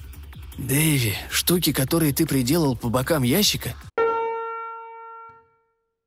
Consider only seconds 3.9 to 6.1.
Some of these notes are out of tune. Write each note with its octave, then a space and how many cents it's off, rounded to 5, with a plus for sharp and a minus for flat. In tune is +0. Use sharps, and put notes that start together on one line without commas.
A#4 -40